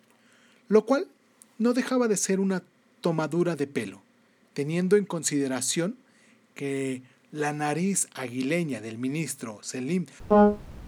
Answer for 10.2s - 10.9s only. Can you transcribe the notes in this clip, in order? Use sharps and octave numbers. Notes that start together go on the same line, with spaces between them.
G#3